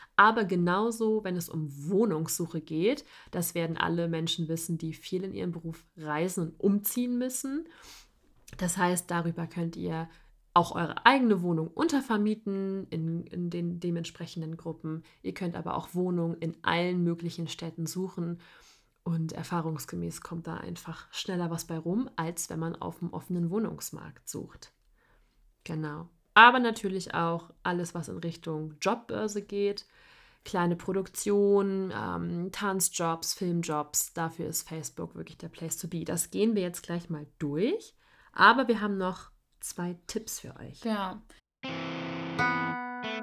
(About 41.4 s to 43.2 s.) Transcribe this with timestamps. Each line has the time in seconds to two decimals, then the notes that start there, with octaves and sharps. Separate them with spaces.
41.64 E3 C4
42.39 B3
43.04 A3